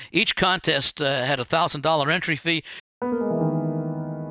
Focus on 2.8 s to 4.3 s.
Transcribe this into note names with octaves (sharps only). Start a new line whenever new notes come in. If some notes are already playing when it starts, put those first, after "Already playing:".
B3
A#3
G#3
E3
D#3